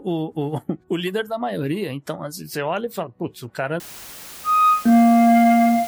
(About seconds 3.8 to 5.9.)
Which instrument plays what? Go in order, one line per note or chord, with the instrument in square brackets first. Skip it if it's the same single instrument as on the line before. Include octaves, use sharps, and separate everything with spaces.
[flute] D#6
[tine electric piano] A#3 [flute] F5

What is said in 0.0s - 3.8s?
o, o, o, líder da maioria. Então, assim, você olha e fala, putz, o cara